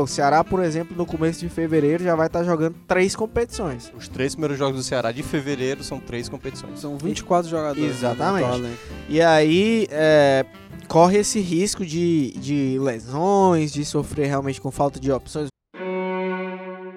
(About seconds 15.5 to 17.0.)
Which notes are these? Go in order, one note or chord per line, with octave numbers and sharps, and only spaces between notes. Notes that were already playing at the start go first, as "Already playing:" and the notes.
F#3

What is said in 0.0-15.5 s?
O Ceará, por exemplo, no começo de fevereiro já vai estar jogando três competições. Os três primeiros jogos do Ceará de fevereiro são três competições. São 24 jogadores. Exatamente. no elenco. E aí é, corre esse risco de, de lesões, de sofrer realmente com falta de opções.